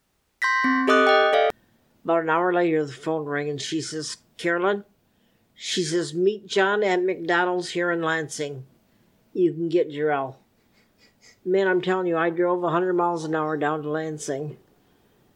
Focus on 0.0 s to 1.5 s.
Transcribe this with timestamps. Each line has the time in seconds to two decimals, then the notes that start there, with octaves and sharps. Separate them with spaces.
0.42 C6 G6 A#6 B6
0.64 C4
0.87 G4 A4 D#5 D6 D#6 F#6
1.07 D#5 G5
1.33 A4 D5 F5